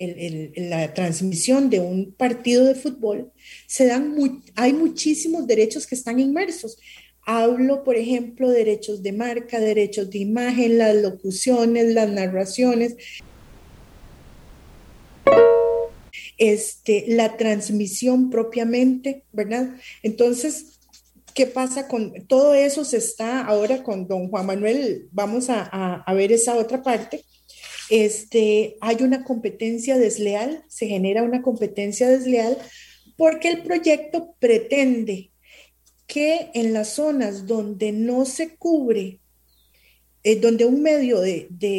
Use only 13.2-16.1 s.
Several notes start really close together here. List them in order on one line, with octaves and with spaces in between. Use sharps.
C#5 E5 A#4